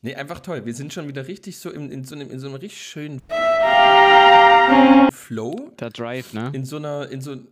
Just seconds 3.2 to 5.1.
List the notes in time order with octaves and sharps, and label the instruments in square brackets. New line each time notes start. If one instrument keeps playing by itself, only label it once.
[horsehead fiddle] E5
[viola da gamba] G4 [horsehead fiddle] F5 A#5
[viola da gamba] C4 C#4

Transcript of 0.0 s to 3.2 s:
Nee, einfach toll. Wir sind schon wieder richtig so in, in, so, einem, in so einem richtig schönen